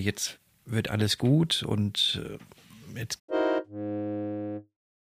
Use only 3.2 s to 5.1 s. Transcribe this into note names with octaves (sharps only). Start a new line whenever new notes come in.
D#4 E4 F#4 A#4 C5 D#5
G#2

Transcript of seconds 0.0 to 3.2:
jetzt wird alles gut und äh, jetzt